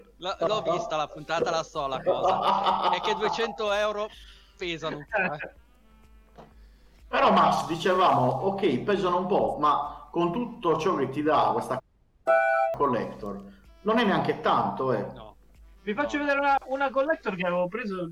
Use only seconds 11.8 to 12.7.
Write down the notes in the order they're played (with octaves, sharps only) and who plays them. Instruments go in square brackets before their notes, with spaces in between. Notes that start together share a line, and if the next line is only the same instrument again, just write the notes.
[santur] E5 [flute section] G5 E6 F#6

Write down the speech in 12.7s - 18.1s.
collector, non è neanche tanto, eh. no. Vi faccio vedere una, una collector che avevo preso.